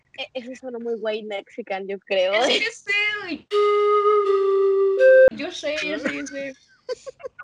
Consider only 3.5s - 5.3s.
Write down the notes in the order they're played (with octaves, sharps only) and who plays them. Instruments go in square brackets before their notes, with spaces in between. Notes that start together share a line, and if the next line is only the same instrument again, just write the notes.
[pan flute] G#4
G4
C5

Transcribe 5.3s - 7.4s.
Yo sé, yo sé, yo sé.